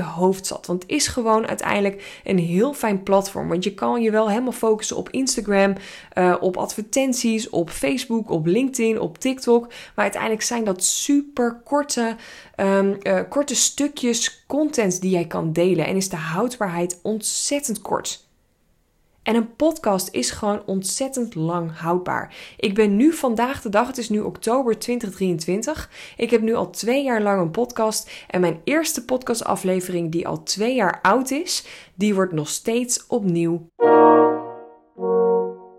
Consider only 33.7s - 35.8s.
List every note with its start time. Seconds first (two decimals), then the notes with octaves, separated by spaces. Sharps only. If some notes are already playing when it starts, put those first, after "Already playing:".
33.80 A#2 A#3 D#4 F#4 A#4
34.97 F#3 A#3 F#4 A#4